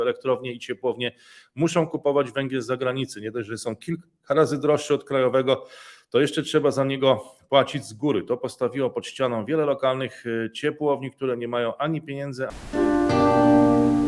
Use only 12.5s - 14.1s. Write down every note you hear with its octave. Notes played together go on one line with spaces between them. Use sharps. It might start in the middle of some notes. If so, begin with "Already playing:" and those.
D4 F4 G4
B2 A#3 D4 G4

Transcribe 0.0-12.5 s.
elektrownie i ciepłownie muszą kupować węgiel z zagranicy. Nie dość, że są kilka razy droższy od krajowego, to jeszcze trzeba za niego płacić z góry. To postawiło pod ścianą wiele lokalnych ciepłowni, które nie mają ani pieniędzy,